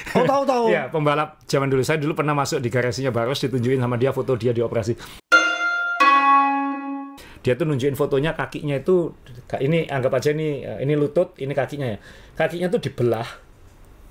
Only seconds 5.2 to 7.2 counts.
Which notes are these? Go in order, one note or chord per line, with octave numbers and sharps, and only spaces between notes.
F5
C#4